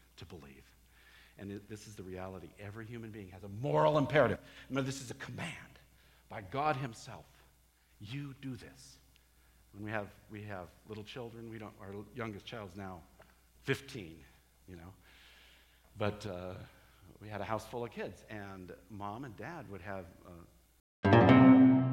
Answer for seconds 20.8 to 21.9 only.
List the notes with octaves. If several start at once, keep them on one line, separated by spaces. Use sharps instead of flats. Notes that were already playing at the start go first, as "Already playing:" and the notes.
G2
A#2
F#2
C3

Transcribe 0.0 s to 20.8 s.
to believe. And it, this is the reality. Every human being has a moral imperative. Remember, this is a command by God Himself. You do this. When we have, we have little children, we don't, our youngest child's now 15, you know. But uh, we had a house full of kids, and mom and dad would have uh,